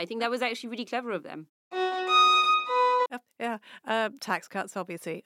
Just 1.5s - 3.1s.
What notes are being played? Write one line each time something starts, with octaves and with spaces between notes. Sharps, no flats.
F#4
D#6
B4